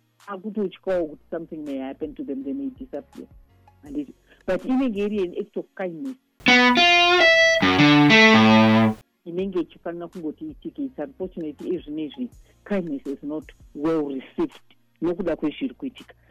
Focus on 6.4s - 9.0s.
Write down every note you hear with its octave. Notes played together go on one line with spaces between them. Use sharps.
B3
F4
E5
F#2
D3
A3
A2